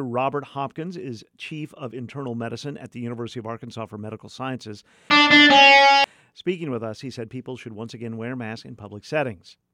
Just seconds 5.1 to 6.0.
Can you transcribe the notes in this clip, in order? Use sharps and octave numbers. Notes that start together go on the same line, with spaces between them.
D4
D4
C#4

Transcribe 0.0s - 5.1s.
Robert Hopkins is Chief of Internal Medicine at the University of Arkansas for Medical Sciences.